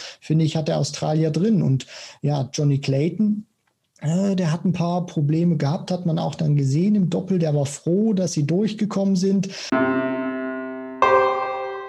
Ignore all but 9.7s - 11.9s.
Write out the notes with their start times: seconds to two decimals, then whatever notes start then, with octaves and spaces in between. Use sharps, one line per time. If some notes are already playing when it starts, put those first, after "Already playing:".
9.72 C3
11.02 G4 C5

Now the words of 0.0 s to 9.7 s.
finde ich, hat der Australier drin. Und ja, Johnny Clayton, äh, der hat ein paar Probleme gehabt, hat man auch dann gesehen im Doppel. Der war froh, dass sie durchgekommen sind.